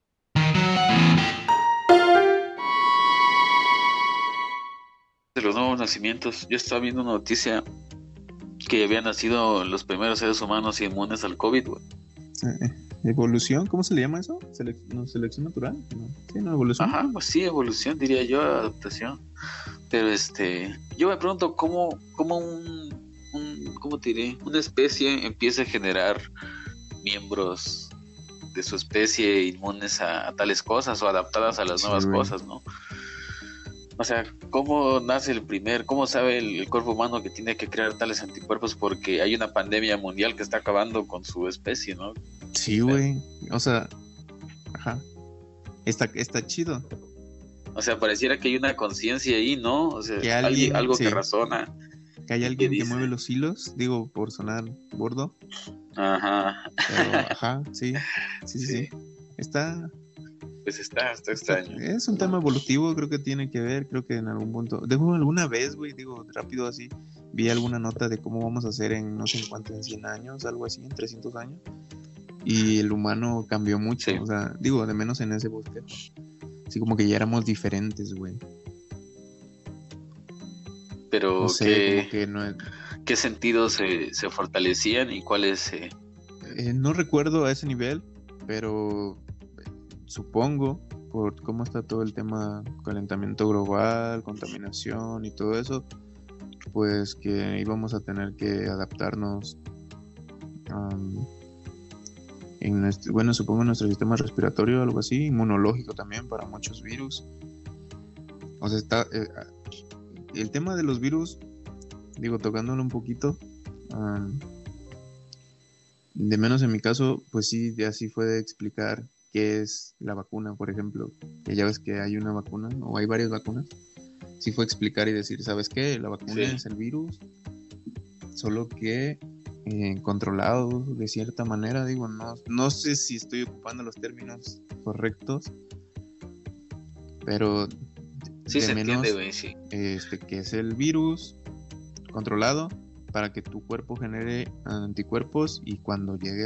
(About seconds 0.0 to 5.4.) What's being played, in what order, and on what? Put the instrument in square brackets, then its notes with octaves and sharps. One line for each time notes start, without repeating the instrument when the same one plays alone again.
[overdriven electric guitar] D#3
F#3
F#5
E2 A2
F4 G5
[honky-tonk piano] A#5
F4
G4
[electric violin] B5 C#6